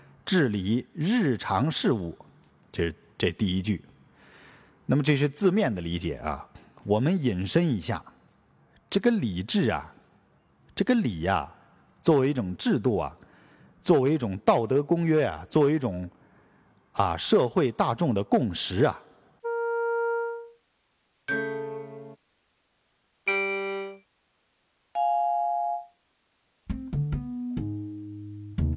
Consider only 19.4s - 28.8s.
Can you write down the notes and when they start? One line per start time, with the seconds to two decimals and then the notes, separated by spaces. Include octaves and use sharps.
19.45 A#4
21.28 C#3 A3 G6
23.28 G3 D7
24.95 F5 G#5
26.70 C4
26.93 D3
27.12 B3
27.57 G#2
28.58 D#2 C3